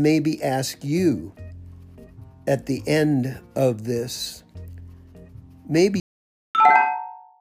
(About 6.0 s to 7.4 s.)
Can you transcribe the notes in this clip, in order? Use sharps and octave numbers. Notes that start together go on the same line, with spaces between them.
E6
A5
F#5
G6
A#5